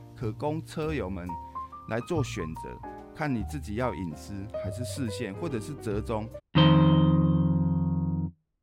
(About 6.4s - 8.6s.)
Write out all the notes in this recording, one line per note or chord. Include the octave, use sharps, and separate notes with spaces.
F2 D#3 C5